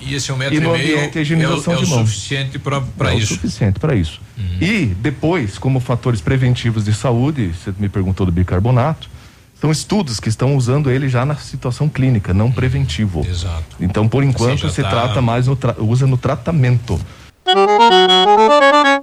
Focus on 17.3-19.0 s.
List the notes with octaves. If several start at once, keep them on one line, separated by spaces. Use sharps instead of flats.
F#4
G3 G4
G#3 G#4
A#3 A#4
F#3 F#4
F#3 F#4
G#3 G#4
A3 A4
D4 D5
C#4 C#5
D4 D5
C#4 C#5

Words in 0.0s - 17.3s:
E esse um metro e no e ambiente a é o, higienização é o de mãos. suficiente para é isso. o suficiente para isso. E depois, como fatores preventivos de saúde, você me perguntou do bicarbonato, são estudos que estão usando ele já na situação clínica, não preventivo. Exato. Então, por enquanto, já se tá- trata mais no tra- usa no tratamento.